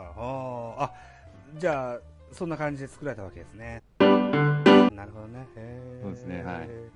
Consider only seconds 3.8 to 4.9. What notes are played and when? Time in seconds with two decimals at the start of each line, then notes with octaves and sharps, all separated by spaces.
4.00 G3 B3 D4
4.33 D3
4.66 G3 B3 D4